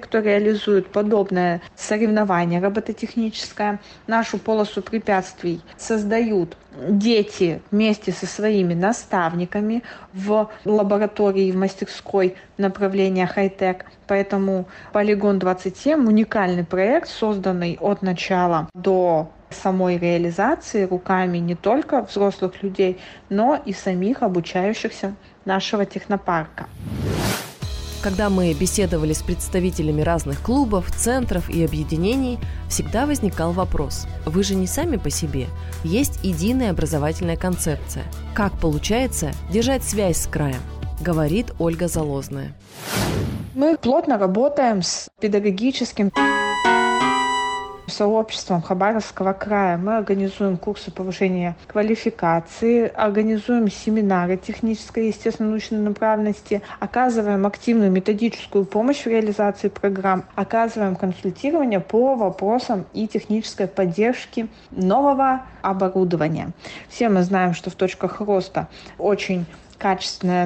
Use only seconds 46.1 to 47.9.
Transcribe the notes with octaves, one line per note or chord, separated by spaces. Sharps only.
G#3 C#4 G#4 B5
A#3 F#4
C4 G4 G#4